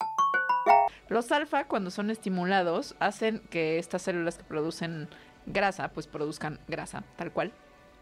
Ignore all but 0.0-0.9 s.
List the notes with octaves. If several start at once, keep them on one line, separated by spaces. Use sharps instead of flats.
A5
C#6
C5
B5
G#4 E5 F5 G5 A#5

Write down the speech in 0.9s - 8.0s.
Los alfa, cuando son estimulados, hacen que estas células que producen grasa, pues produzcan grasa, tal cual.